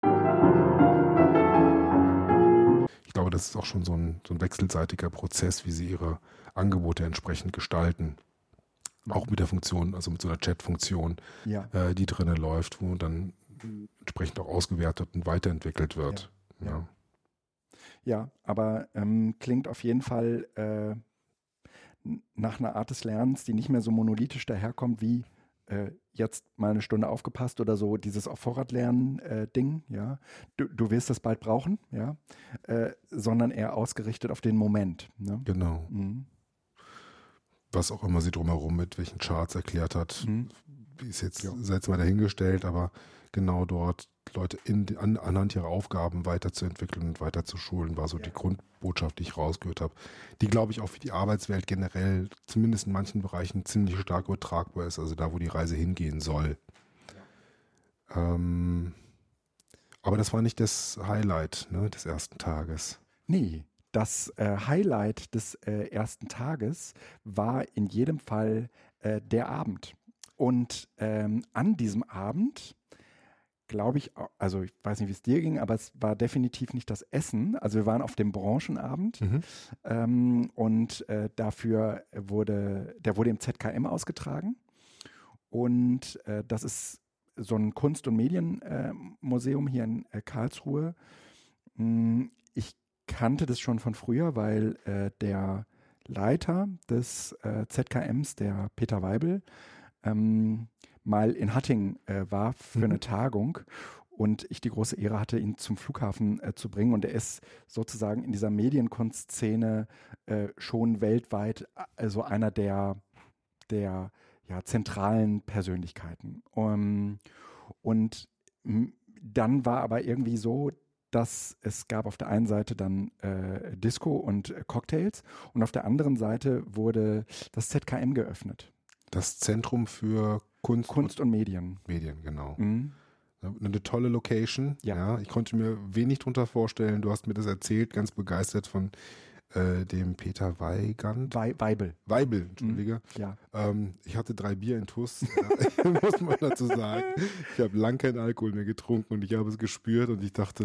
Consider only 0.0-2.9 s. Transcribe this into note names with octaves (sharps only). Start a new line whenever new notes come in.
G#2 D#3 F#3 G4 G5
E5
F4 F5
F2 C3 D#3 F#3
G2 D#3 F#3 F4 F5
E2 C#3 F#3 E4 E5
A4 A5
E2 C#3 E3 G#4 G#5
F#2 C#3 F#3
A#2 F3 G#4 G#5
C3 D#3